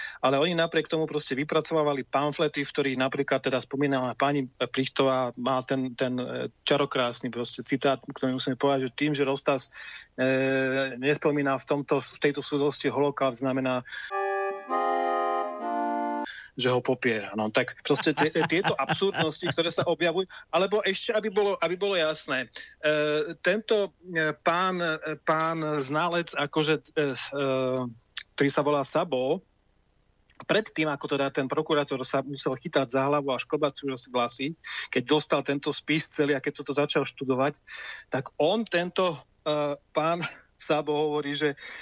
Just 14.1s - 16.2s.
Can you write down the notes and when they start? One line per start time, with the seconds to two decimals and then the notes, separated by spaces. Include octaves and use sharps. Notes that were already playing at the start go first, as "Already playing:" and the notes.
Already playing: G4 D5 G#5
14.68 C4 F4 G#4 D#5
15.59 A#3 D4 F4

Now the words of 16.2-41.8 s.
že ho popiera. No tak proste t- tieto absurdnosti, ktoré sa objavujú, alebo ešte, aby bolo, aby bolo jasné, e, tento e, pán, e, pán znalec, akože, e, e, ktorý sa volá Sabo, predtým, ako teda ten prokurátor sa musel chytať za hlavu a šklbať si vlasy, keď dostal tento spis celý a keď toto začal študovať, tak on tento uh, pán Sabo hovorí, že